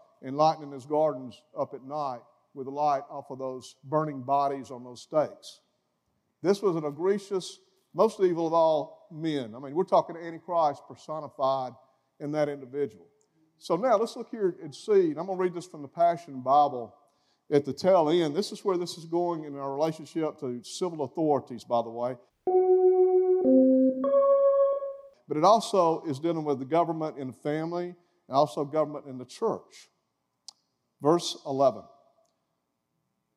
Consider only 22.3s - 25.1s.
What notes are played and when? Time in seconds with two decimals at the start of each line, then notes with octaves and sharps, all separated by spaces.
22.47 F#4
23.44 C4
24.04 C#5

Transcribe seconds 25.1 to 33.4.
But it also is dealing with the government and the family, and also government and the church. Verse 11.